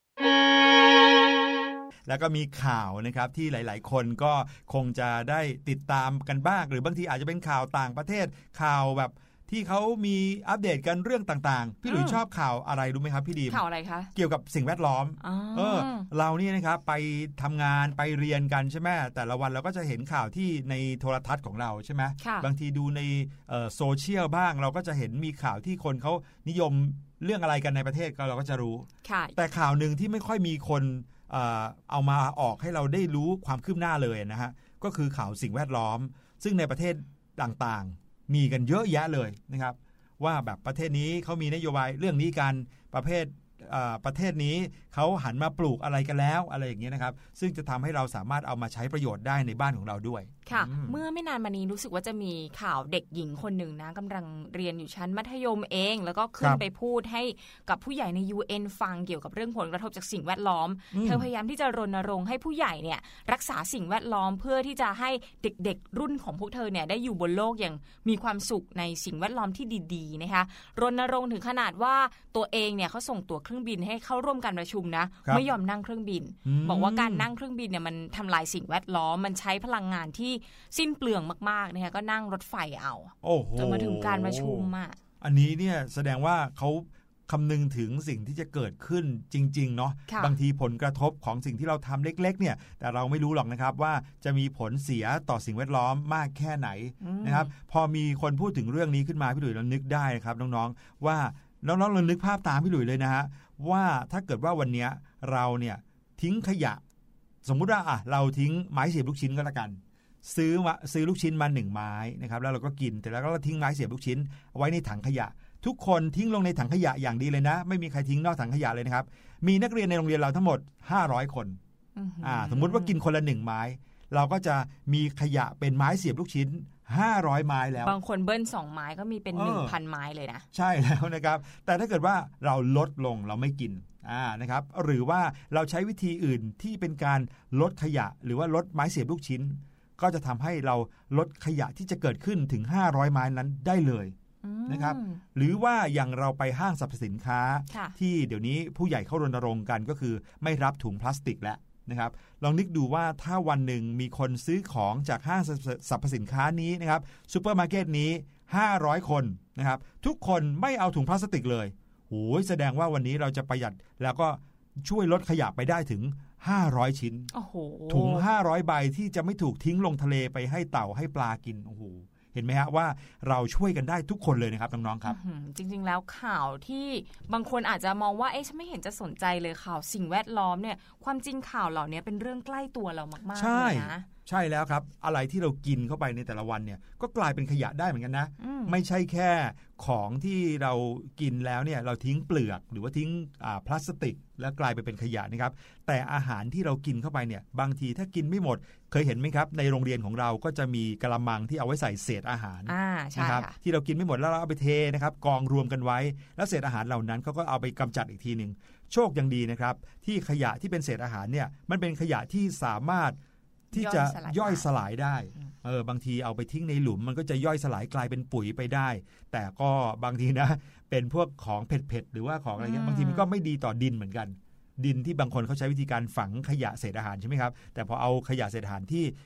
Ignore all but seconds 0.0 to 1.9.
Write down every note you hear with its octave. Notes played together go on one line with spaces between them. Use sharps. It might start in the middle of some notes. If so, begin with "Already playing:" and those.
C#4 A#4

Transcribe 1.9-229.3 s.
แล้วก็มีข่าวนะครับที่หลาย ๆ คนก็คงจะได้ติดตามกันบ้าง หรือบางทีอาจจะเป็นข่าวต่างประเทศข่าวแบบที่เขามีอัปเดตกันเรื่องต่างๆ พี่หลุยชอบข่าวอะไรรู้ไหมครับพี่ดีมข่าวอะไรคะ เกี่ยวกับสิ่งแวดล้อมอ๋อเออเราเนี่ยนะครับไปทำงานไปเรียนกันใช่ไหมแต่ละวันเราก็จะเห็นข่าวที่ในโทรทัศน์ของเราใช่ไหมค่ะบางทีดูในเอ่อโซเชียลบ้างเราก็จะเห็นมีข่าวที่คนเขานิยมเรื่องอะไรกันในประเทศก็เราก็จะรู้ค่ะแต่ข่าวหนึ่งที่ไม่ค่อยมีคนเอ่อเอามาออกให้เราได้รู้ความคืบหน้าเลยนะฮะก็คือข่าวสิ่งแวดล้อมซึ่งในประเทศต่างๆมีกันเยอะแยะเลยนะครับว่าแบบประเทศนี้เขามีนโยบายเรื่องนี้กันประเภทประเทศนี้เขาหันมาปลูกอะไรกันแล้วอะไรอย่างเงี้ยนะครับ ซึ่งจะทำให้เราสามารถเอามาใช้ประโยชน์ได้ในบ้านของเราด้วยค่ะอืมเมื่อไม่นานมานี้รู้สึกว่าจะมีข่าวเด็กหญิงคนหนึ่งนะกำลังเรียนอยู่ชั้นมัธยมเอง แล้วก็ขึ้คนรับไปพูดให้ กับผู้ใหญ่ใน UN ฟังเกี่ยวกับเรื่องผลกระทบจากสิ่งแวดล้อมอืมเธอพยายามที่จะรณรงค์ให้ผู้ใหญ่เนี่ย รักษาสิ่งแวดล้อมเพื่อที่จะให้เด็กๆ รุ่นของพวกเธอเนี่ยได้อยู่บนโลกอย่างมีความสุขในสิ่งแวดล้อมที่ดีๆนะคะรณรงค์ถึงขนาดว่าตัวเองเนี่ยเขาส่งตั๋วเครื่องบินให้เข้าร่วมการประชุมนะครับไม่ยอมนั่งเครื่องบินอืมบอกว่าการนั่งเครื่องบินเนี่ยมันทำลายสิ่งแวดล้อมมันใช้พลังงานที่สิ้นเปลืองมากๆนะคะก็นั่งรถไฟเอาโอ้โหจนมาถึงการประชุมอะอันนี้เนี่ยแสดงว่าเขาคำนึงถึงสิ่งที่จะเกิดขึ้นจริงๆเนาะค่ะบางทีผลกระทบของสิ่งที่เราทำเล็ก ๆ เนี่ย แต่เราไม่รู้หรอกนะครับว่าจะมีผลเสียต่อสิ่งแวดล้อมมากแค่ไหนนะครับ พอมีคนพูดถึงเรื่องนี้ขึ้นมาพี่หลุยเรานึกได้นะครับน้องๆว่าน้องๆเรานึกภาพตามพี่หลุยเลยนะฮะว่าถ้าเกิดว่าวันเนี้ยเราเนี่ยทิ้งขยะสมมุติว่าอะเราทิ้งไม้เสียบลูกชิ้นก็แล้วกันซื้อมาซื้อลูกชิ้นมาหนึ่งไม้นะครับแล้วเราก็กินแต่แล้วก็ทิ้งไม้เสียบลูกชิ้นไว้ในถังขยะทุกคนทิ้งลงในถังขยะอย่างดีเลยนะ ไม่มีใครทิ้งนอกถังขยะเลยนะครับมีนักเรียนในโรงเรียนเราทั้งหมด 500 คน อื้อหืออ่าสมมุติว่ากินคนละหนึ่งไม้เราก็จะมีขยะเป็นไม้เสียบลูกชิ้น 500 ไม้แล้ว บางคนเบิ้ลสองไม้ก็มีเป็นเออหนึ่งพันไม้เลยนะ ใช่แล้วนะครับ แต่ถ้าเกิดว่า เราลดลงเราไม่กินอ่านะครับหรือว่าเราใช้วิธีอื่นที่เป็นการลดขยะ หรือว่าลดไม้เสียบลูกชิ้นก็จะทำให้เรา ลดขยะที่จะเกิดขึ้นถึง 500 ไม้นั้นได้เลย นะครับหรือว่าอย่างเราไปห้างสรรพสินค้าค่ะที่เดี๋ยวนี้ผู้ใหญ่เข้ารณรงค์กันก็คือไม่รับถุงพลาสติกแล้วนะครับลองนึกดูว่าถ้าวันหนึ่งมีคนซื้อของจากห้างสรรพสินค้านี้นะครับซูเปอร์มาร์เก็ตนี้ 500 คน นะครับทุกคนไม่เอาถุงพลาสติกเลยโอ้ยแสดงว่าวันนี้เราจะประหยัดแล้วก็ช่วยลดขยะไปได้ถึง 500 ชิ้นโอ้โห ถุง 500 ใบที่จะไม่ถูกทิ้งลงทะเลไปให้เต่าให้ปลากินโอ้โห เห็นไหมฮะว่าเราช่วยกันได้ทุกคนเลยนะครับน้องๆครับอื้อหือจริง ๆ แล้วข่าวที่บางคนอาจจะมองว่าเอ๊ะฉันไม่เห็นจะสนใจเลยข่าวสิ่งแวดล้อมเนี่ย ความจริงข่าวเหล่านี้เป็นเรื่องใกล้ตัวเรามากๆใช่เลยนะใช่แล้วครับ อะไรที่เรากินเข้าไปในแต่ละวันเนี่ยก็กลายเป็นขยะได้เหมือนกันนะอืมไม่ใช่แค่ของที่เรากินแล้วเนี่ยเราทิ้งเปลือกหรือว่าทิ้งอ่าพลาสติก แล้วกลายไปเป็นขยะนะครับแต่อาหารที่เรากินเข้าไปเนี่ยบางทีถ้ากินไม่หมดเคยเห็นไหมครับ ในโรงเรียนของเราก็จะมีกระมังที่เอาไว้ใส่เศษอาหารอ่าใช่นะครับค่ะที่เรากินไม่หมดแล้วเราเอาไปเทนะครับกองรวมกันไว้แล้วเศษอาหารเหล่านั้นเขาก็เอาไปกำจัดอีกทีหนึ่งโชคยังดีนะครับที่ขยะที่เป็นเศษอาหารเนี่ยมันเป็นขยะที่สามารถที่จะย่ย่ออยยสสลาลายยได้เออบางทีเอาไปทิ้งในหลุมมันก็จะย่อยสลายกลายเป็นปุ๋ยไปได้แต่ก็บางทีนะเป็นพวกของเผ็ดๆหรือว่าของอะไรเงี้ยบางทีมันก็ไม่ดีต่อดินเหมือนกันดินที่บางคนเขาใช้วิธีการฝังขยะเศษอาหารใช่ไหมครับ แต่พอเอาขยะเศษอาหารที่